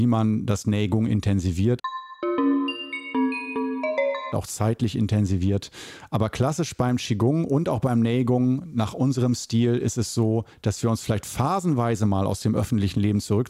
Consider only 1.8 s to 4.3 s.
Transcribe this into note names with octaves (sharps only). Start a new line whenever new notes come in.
C6
F4
C#4
F7
C#7
C4
D#7
C4
D#5
C#5
C6